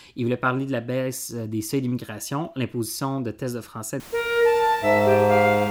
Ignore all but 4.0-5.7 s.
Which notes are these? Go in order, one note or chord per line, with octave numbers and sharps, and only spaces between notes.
A#4
A5
G#2 E5
G4
F5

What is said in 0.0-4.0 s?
Il voulait parler de la baisse euh, des seuils d'immigration, l'imposition de tests de français